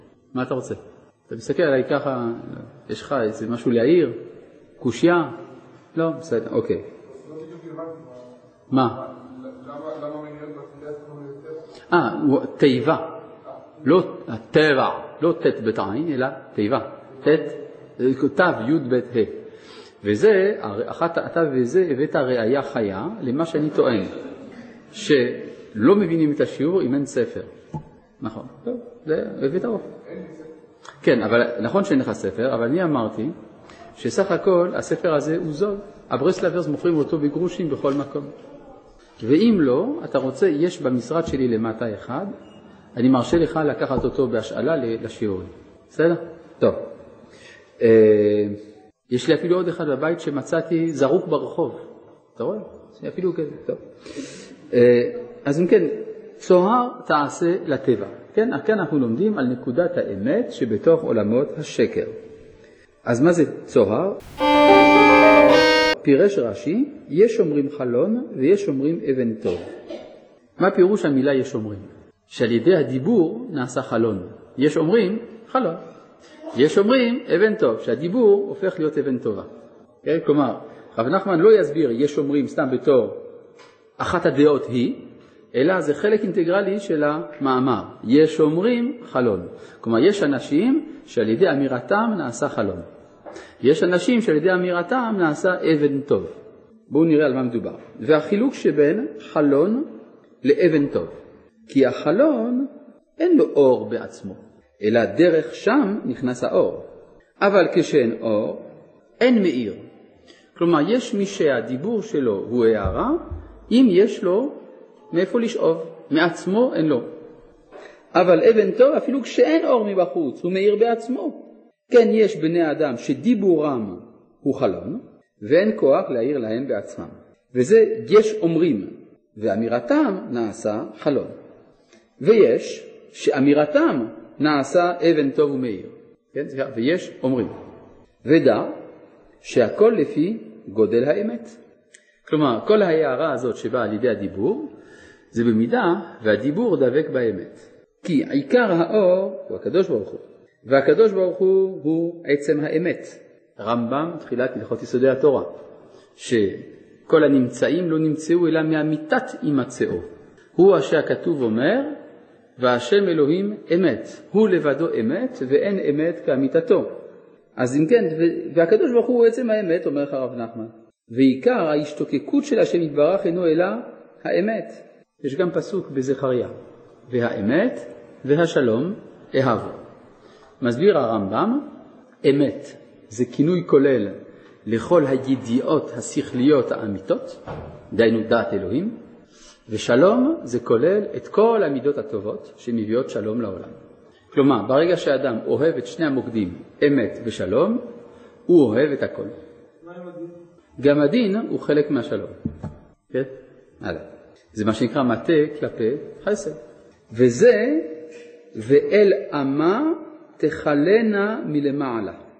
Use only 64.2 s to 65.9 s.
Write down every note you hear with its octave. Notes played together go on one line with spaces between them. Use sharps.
D4 C5
D5
G4
G4
G#4
C5
D#5
D5
C5
D#4 B4